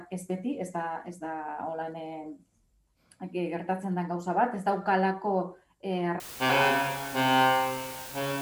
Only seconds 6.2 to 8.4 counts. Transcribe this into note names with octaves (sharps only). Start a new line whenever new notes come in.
C3
C#3
C3
C#3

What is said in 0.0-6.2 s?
Ez beti, ez da, ez da holan gertatzen den gauza bat, ez daukalako e,